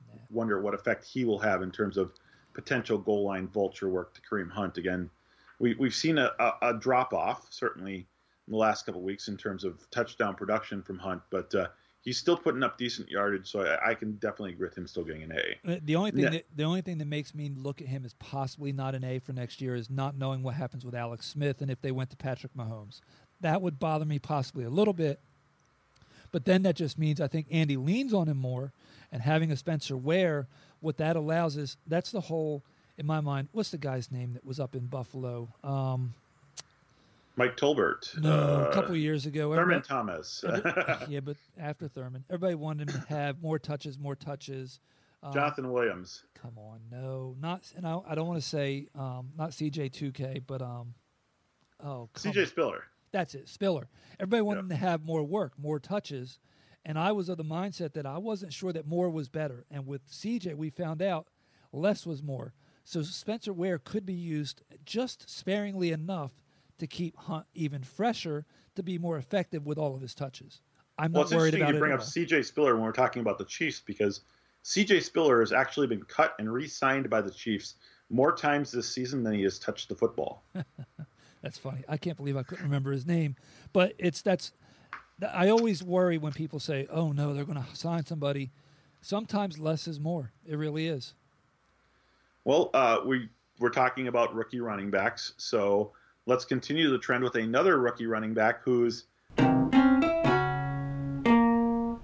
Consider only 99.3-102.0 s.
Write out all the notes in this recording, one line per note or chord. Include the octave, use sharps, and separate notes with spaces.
B1 C3 D#3 E3
C4 C#4
E4
C#3 C#4 F#4
A#3